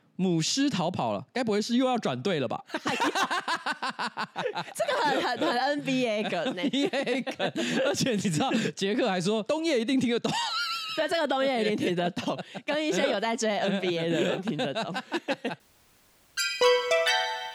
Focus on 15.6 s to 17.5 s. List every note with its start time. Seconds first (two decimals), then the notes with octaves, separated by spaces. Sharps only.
16.37 F6 G6 B6 D7 D#7
16.61 B4 B5 C#6 E6 G6
16.91 E5 D6
17.06 F#5 A5 G6 A#6 B6